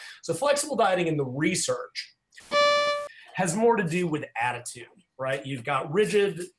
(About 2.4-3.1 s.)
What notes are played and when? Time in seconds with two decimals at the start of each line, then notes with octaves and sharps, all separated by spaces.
2.53 D5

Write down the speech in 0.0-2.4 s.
So, flexible dieting in the research